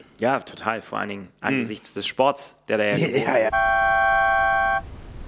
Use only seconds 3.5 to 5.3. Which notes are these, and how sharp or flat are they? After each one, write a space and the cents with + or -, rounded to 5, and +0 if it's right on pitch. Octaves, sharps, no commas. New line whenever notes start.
E5 +30 G5 -5 C#6 +0